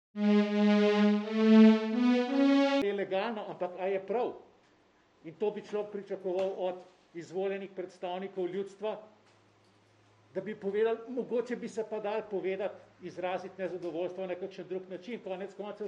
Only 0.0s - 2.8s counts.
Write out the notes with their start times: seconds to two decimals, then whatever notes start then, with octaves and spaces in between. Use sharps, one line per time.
0.14 G#3
0.50 G#3
1.20 A3
1.90 B3
2.25 C#4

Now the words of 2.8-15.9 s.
je legalno, ampak a je prav. In to bi človek pričakoval od izvoljenih predstavnikov ljudstva, da bi povedali, mogoče bi se pa dal povedati, izraziti nezadovoljstvo na kakšen drug način, konec koncev